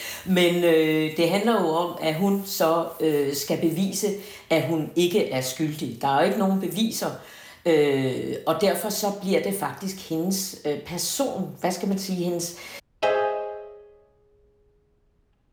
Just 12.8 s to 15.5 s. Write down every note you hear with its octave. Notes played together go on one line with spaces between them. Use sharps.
G#4 C5 C#5 D#5 E5 G#5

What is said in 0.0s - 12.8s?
Men øh, det handler jo om, at hun så øh, skal bevise, at hun ikke er skyldig. Der er jo ikke nogen beviser. Øh, og derfor så bliver det faktisk hendes øh, person, hvad skal man sige, hendes